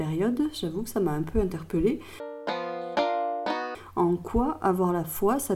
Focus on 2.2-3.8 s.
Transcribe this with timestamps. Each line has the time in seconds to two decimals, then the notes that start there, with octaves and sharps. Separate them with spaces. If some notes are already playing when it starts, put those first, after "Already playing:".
Already playing: D4 A#4
2.47 F3 B3 F4
2.97 D4 F4 A#4 F5
3.46 B3 D#4 F#4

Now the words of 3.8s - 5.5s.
En quoi avoir la foi, ça